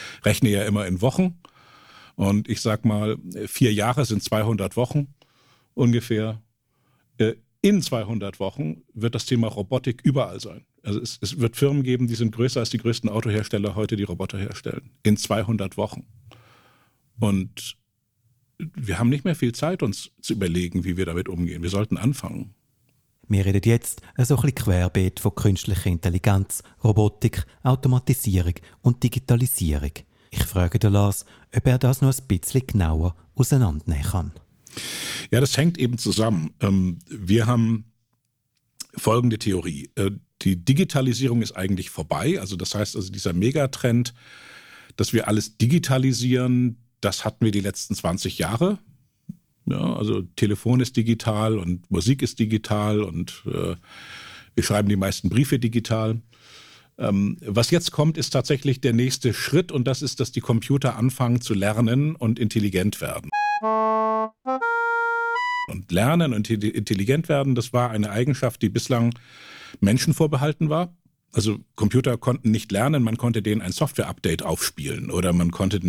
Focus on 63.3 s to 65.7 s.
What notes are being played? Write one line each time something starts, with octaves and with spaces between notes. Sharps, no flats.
G#5
A3
C4
A#4
B5